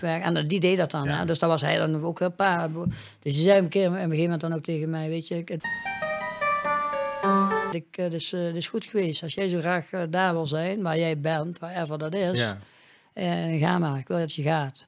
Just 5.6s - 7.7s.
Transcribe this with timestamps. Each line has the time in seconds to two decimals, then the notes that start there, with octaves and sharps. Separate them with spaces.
5.64 A#5
5.86 G5
6.02 D#5
6.21 B5
6.41 D5
6.65 D4
6.93 C#5
7.23 G3
7.51 A4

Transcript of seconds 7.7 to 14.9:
het is, eh, het is goed geweest. Als jij zo graag eh, daar wil zijn, waar jij bent, wherever dat is... Ja. eh, ga maar, ik wil dat je gaat.